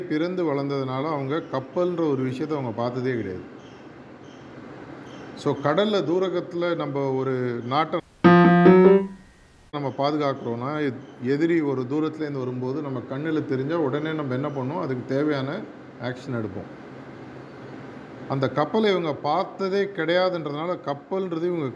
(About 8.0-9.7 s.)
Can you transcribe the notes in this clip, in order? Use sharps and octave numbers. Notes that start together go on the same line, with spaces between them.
F3
F3
F#3
G3